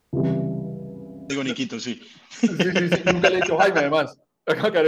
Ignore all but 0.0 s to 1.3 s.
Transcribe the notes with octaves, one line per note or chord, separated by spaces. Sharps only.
C#2 C3 E3 G3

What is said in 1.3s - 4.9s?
digo Niquito, sí. sí, sí, sí, nunca le he dicho Jaime, además. Acabo de